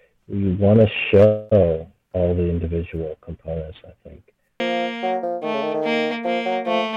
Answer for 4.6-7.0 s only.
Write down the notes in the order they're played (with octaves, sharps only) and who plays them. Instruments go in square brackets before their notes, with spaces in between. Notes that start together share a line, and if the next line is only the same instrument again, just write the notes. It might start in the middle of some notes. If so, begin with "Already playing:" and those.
Already playing: [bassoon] F3 [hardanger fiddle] A#3
[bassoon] F#3
F3
[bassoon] D#3 [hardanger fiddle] A3
[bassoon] C#3
D#3
D#3
[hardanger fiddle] A#3
[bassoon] F3 [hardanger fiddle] A#3
[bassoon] F#3
[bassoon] F3 [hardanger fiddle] A3